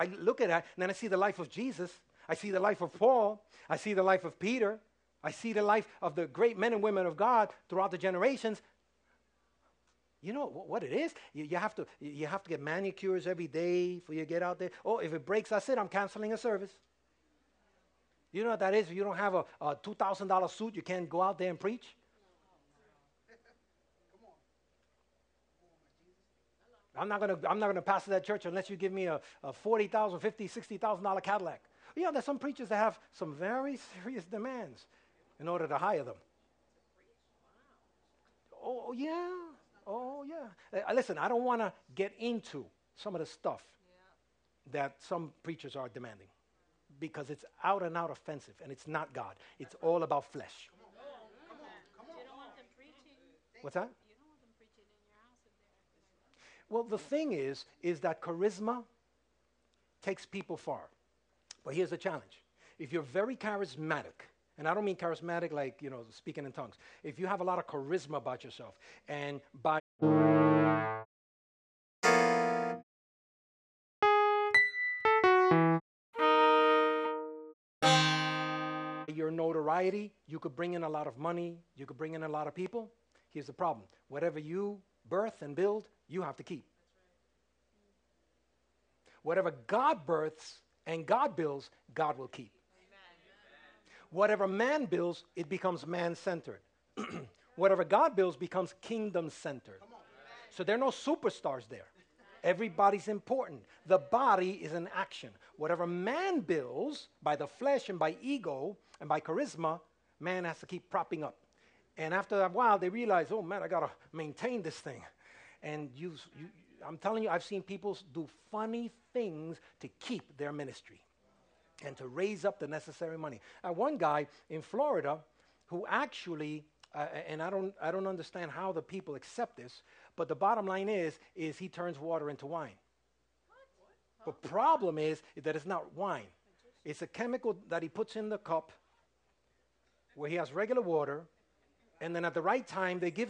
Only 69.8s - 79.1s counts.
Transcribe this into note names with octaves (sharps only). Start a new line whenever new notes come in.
A2 D#3
F3 A#3 B3 E4 A4 C#5
G#4
B6
A4
F#4
E3
D#4 A#4
D#3 C4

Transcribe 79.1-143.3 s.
your notoriety, you could bring in a lot of money, you could bring in a lot of people, here's the problem. Whatever you birth and build, you have to keep. Whatever God births and God builds, God will keep. Whatever man builds, it becomes man centered. Whatever God builds becomes kingdom centered. So there are no superstars there. Everybody's important. The body is an action. Whatever man builds by the flesh and by ego and by charisma, man has to keep propping up. And after a while, they realize, oh man, I got to maintain this thing. And you, I'm telling you, I've seen people do funny things to keep their ministry and to raise up the necessary money. Uh, one guy in Florida who actually, uh, and I don't, I don't understand how the people accept this, but the bottom line is, is he turns water into wine. The problem is that it's not wine. It's a chemical that he puts in the cup where he has regular water, and then at the right time they give